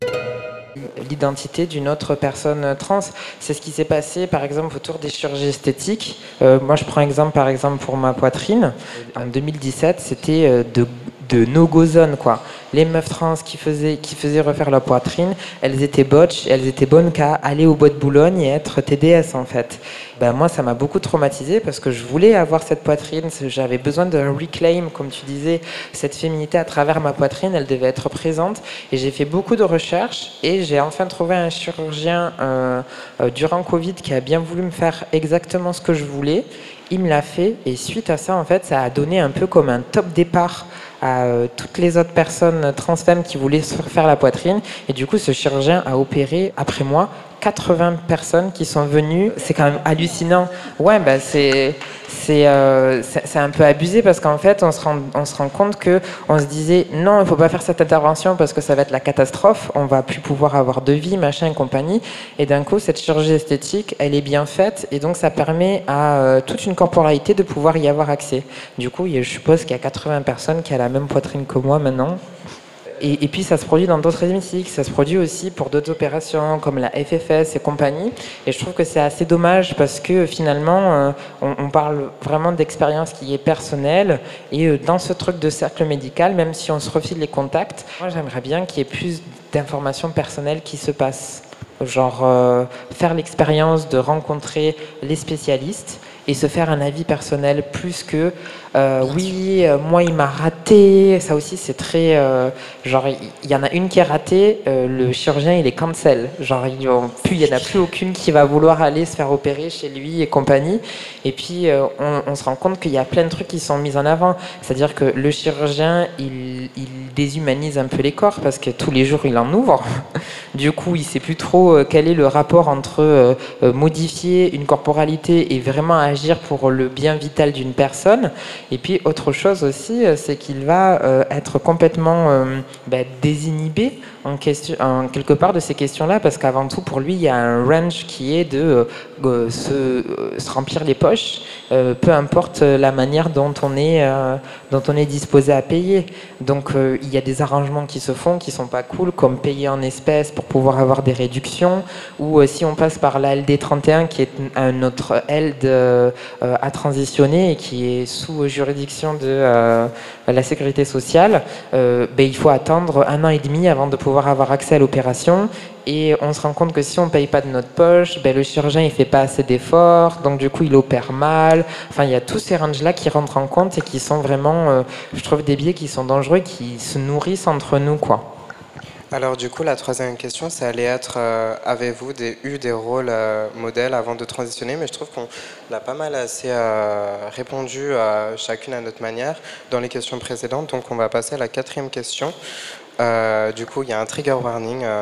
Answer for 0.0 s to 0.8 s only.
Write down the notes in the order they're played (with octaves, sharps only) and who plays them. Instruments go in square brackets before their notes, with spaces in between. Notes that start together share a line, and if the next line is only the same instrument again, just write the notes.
[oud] B4
F5
D#5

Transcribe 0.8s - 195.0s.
l'identité d'une autre personne trans. C'est ce qui s'est passé par exemple autour des chirurgies esthétiques. Euh, moi, je prends exemple par exemple pour ma poitrine. En 2017, c'était de de no-go zone, quoi. Les meufs trans qui faisaient, refaire leur poitrine, elles étaient botches, elles étaient bonnes qu'à aller au bois de Boulogne et être TDS, en fait. Ben, moi, ça m'a beaucoup traumatisé parce que je voulais avoir cette poitrine, j'avais besoin de reclaim, comme tu disais, cette féminité à travers ma poitrine, elle devait être présente. Et j'ai fait beaucoup de recherches et j'ai enfin trouvé un chirurgien euh, durant Covid qui a bien voulu me faire exactement ce que je voulais. Il me l'a fait et suite à ça, en fait, ça a donné un peu comme un top départ à euh, toutes les autres personnes trans femmes qui voulaient se faire la poitrine. Et du coup, ce chirurgien a opéré, après moi, 80 personnes qui sont venues. C'est quand même hallucinant. Ouais, bah c'est euh, c'est un peu abusé parce qu'en fait, on se rend, on se rend compte que on se disait non, il faut pas faire cette intervention parce que ça va être la catastrophe. On va plus pouvoir avoir de vie, machin et compagnie. Et d'un coup, cette chirurgie esthétique, elle est bien faite et donc ça permet à euh, toute une corporalité de pouvoir y avoir accès. Du coup, je suppose qu'il y a 80 personnes qui a la même poitrine que moi maintenant. Et, puis ça se produit dans d'autres hémicycles, ça se produit aussi pour d'autres opérations comme la FFS et compagnie. Et je trouve que c'est assez dommage parce que finalement, euh, on, parle vraiment d'expérience qui est personnelle. Et euh, dans ce truc de cercle médical, même si on se refile les contacts, moi j'aimerais bien qu'il y ait plus d'informations personnelles qui se passent. Genre euh, faire l'expérience de rencontrer les spécialistes et se faire un avis personnel plus que euh, oui, euh, moi il m'a raté. Ça aussi c'est très euh, genre il y, en a une qui est ratée, le chirurgien il est cancel. Genre il n'y en a plus aucune qui va vouloir aller se faire opérer chez lui et compagnie. Et puis on, se rend compte qu'il y a plein de trucs qui sont mis en avant. C'est-à-dire que le chirurgien il, il, déshumanise un peu les corps parce que tous les jours il en ouvre. Du coup il sait plus trop quel est le rapport entre modifier une corporalité et vraiment agir pour le bien vital d'une personne. Et puis autre chose aussi, euh, c'est qu'il va euh, être complètement euh, bah, désinhibé en, quelque part de ces questions-là, parce qu'avant tout, pour lui, il y a un range qui est de se, se, remplir les poches, peu importe la manière dont on est, dont on est disposé à payer. Donc il y a des arrangements qui se font qui sont pas cool, comme payer en espèces pour pouvoir avoir des réductions, ou si on passe par la LD31, qui est un autre LD à transitionner et qui est sous juridiction de euh, la sécurité sociale, euh, ben, il faut attendre un an et demi avant de pouvoir avoir accès à l'opération. Et on se rend compte que si on ne paye pas de notre poche, ben, le chirurgien il fait pas assez d'efforts, donc du coup il opère mal. Enfin, il y a tous ces ranges-là qui rentrent en compte et qui sont vraiment, euh, je trouve, des biais qui sont dangereux, qui se nourrissent entre nous. Alors du coup, la troisième question, ça allait être, euh, avez-vous eu des rôles euh, modèles avant de transitionner? Mais je trouve qu'on a pas mal assez répondu à chacune à notre manière dans les questions précédentes. Donc on va passer à la quatrième question. Du coup, il y a un trigger warning